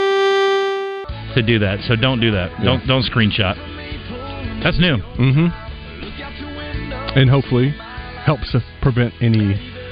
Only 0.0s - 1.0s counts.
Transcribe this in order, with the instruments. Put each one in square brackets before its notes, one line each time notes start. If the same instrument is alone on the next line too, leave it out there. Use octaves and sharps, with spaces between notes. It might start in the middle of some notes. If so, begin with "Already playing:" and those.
Already playing: [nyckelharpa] G4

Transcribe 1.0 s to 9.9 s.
to do that, so don't do that. Don't don't screenshot. That's new. Mm-hmm. And hopefully helps prevent any